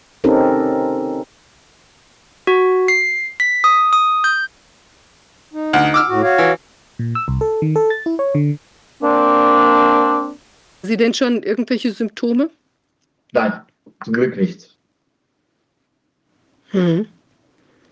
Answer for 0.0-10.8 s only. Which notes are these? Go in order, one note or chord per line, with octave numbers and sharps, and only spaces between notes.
C4 C#4 D#4 G4 A4 A#4
F#4
C7
B6
D#6
D#6
G6
D#4
D2
D6 E6 F6
A2 F#4
F#4 C#5 F5
E3
A#2
E6
C2
A4
D#3
A4
A6
E4
C#5
D3
A#3 C4 D4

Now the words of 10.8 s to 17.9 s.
Sie denn schon irgendwelche Symptome? Nein, zum Glück nicht. Hm.